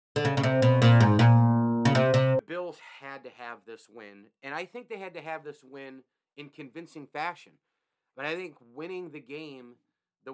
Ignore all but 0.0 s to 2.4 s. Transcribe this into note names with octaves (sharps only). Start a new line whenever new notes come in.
D3
C#3
C#3
C3
B2
A#2
G#2
A#2
C#3
C3
C3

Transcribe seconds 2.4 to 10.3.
Bills had to have this win, and I think they had to have this win in convincing fashion. But I think winning the game the